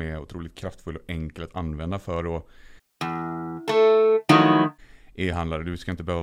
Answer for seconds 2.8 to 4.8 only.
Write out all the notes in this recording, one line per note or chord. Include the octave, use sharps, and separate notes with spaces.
E2
A3 A4
D#3 F3 F#3 A3 D#4 E4